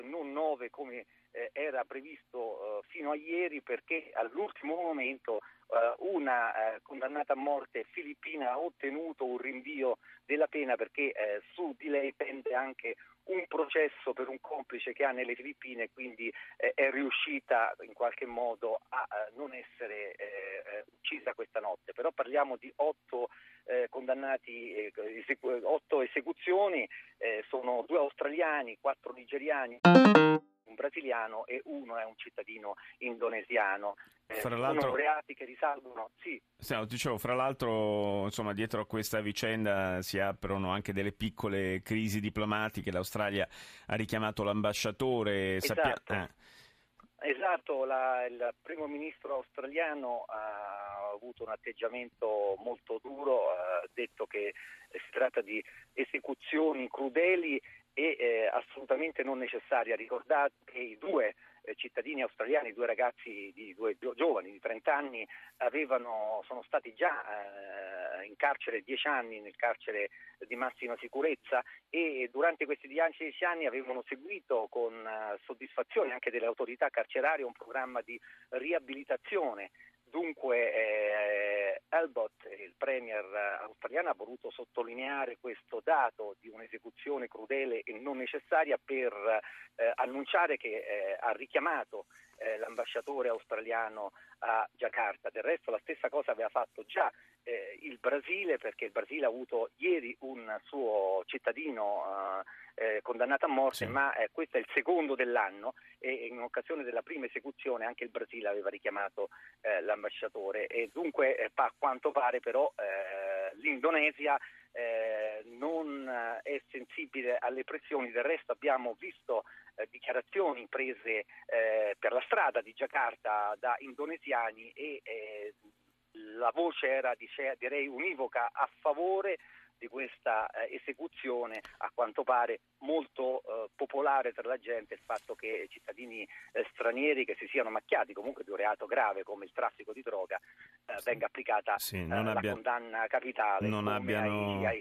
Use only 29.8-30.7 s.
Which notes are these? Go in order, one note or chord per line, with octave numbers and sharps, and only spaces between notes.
F3
C4
G#3
D#3